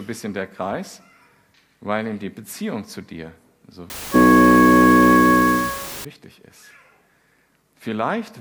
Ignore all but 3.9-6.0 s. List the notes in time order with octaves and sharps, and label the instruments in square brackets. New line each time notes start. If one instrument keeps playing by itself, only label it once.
[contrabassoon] B1 [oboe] C#5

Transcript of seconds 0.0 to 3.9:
ein bisschen der Kreis, weil ihm die Beziehung zu dir so